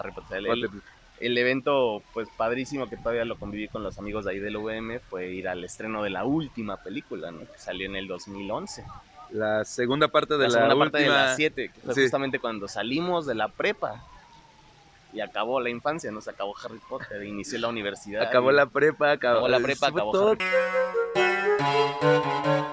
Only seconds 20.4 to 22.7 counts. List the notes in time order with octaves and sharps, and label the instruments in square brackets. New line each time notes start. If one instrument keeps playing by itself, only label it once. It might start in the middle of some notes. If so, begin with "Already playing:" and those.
Already playing: [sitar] F#3
[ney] C5
C5
A#4
[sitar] G3 [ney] F#4
[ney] G#4
[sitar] C#3
[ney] A4
[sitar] D3 [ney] B4
[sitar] C#3
[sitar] D3 [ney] C#5